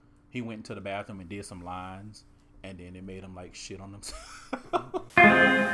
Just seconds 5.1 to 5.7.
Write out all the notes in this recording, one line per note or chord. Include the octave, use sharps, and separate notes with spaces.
F4
G#3
C4